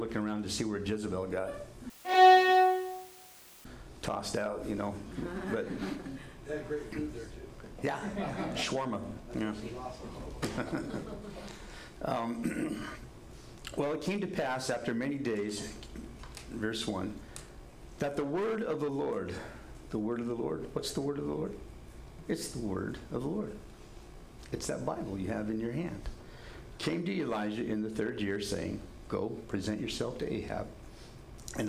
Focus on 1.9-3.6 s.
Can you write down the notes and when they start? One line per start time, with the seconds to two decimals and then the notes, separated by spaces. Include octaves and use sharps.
2.10 F#4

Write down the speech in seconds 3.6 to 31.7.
tossed out, you know. But They had great food there too. yeah, shawarma. Yeah. Um, well, it came to pass after many days, verse 1, that the word of the Lord, the word of the Lord, what's the word of the Lord? It's the word of the Lord. It's that Bible you have in your hand. Came to Elijah in the third year, saying, Go, present yourself to Ahab, and